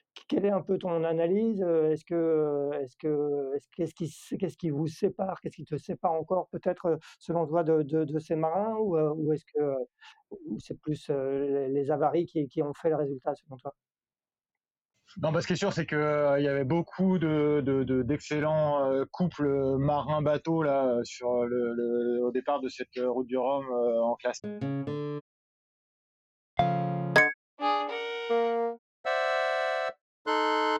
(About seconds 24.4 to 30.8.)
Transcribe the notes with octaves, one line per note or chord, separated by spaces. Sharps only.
G#3
C#3
D3
C#3 F3 A3 F5
D3 D#5 G#6 C#7
D4 G#4
A#4 F#5
A#3
C5 D5 E5 F#5 E6
D#4 A4 C6 F#6